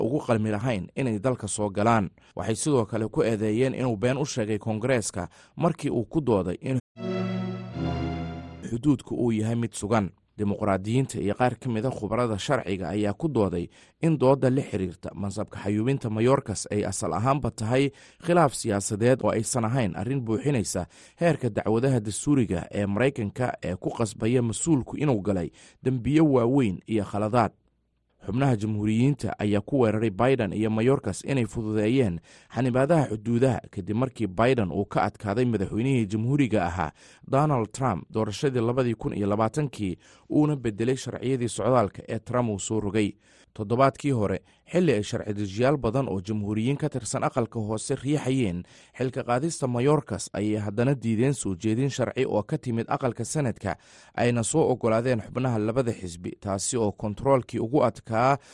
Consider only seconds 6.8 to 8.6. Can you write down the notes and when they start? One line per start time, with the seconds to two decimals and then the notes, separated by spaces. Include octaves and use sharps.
6.95 A#2 F#3 E5
7.69 E2 C3 E3 F5